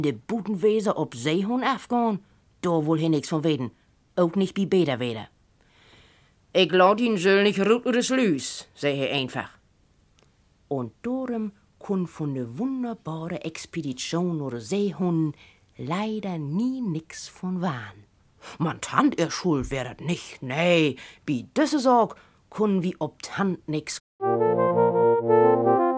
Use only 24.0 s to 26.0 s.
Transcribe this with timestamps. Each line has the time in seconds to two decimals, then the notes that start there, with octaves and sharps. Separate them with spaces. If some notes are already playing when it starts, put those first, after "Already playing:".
24.22 A#2 G4
24.40 A4
24.45 F3
24.58 C5
24.70 A#2
24.76 A#4
24.94 A#2 A#4
25.17 A#2
25.29 A4
25.42 C4
25.65 C4 G4
25.78 F4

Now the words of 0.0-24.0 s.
de Butenweser ob Seehund afgehen, da wohl he nix von weden, auch nicht bi Beder weder. Ich laut ihn Süll nicht rut oder Slüs, seh he einfach. Und darum kun von de wunderbare Expedition oder Seehund leider nie nix von waren. Man tant er schuld wär dat nicht, nee, bi düsse Sorg kun wie ob tant nix